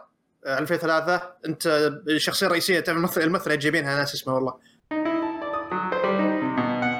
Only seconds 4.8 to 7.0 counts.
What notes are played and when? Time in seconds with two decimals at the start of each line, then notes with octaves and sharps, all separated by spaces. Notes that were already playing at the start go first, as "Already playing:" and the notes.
4.91 D#4
5.05 E4
5.22 A5
5.42 D5
5.53 D#6
5.71 F#3
5.92 C5
6.04 G3
6.19 D#4
6.42 C3
6.57 B2
6.82 F#5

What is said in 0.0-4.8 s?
آه 2003 أنت الشخصية الرئيسية الممثله جايبينها ناس اسمها والله.